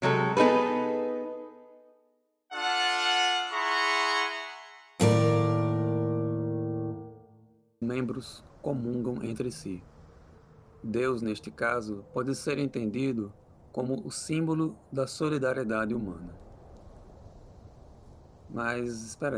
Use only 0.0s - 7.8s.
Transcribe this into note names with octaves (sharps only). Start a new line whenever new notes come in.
C3 F#3 G#3 A4
B3 D#4 G#4 A4 B4
D4 F4 A4 F#5
E4 G#4 F#5 A#5 C6 C#6
D#2 A2 A#4 D5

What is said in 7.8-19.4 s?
membros comungam entre si. Deus, neste caso, pode ser entendido como o símbolo da solidariedade humana. Mas espera